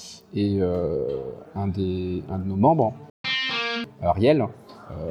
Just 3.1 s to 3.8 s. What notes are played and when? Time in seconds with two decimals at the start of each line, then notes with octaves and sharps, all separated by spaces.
3.25 C4
3.50 A#3